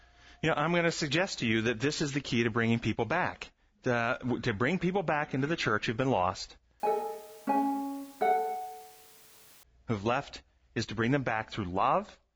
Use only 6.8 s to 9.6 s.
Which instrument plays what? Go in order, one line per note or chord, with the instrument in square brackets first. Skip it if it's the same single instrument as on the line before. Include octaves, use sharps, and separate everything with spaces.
[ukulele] A4 D#5 G#5
C#4 G#5
A4 F#5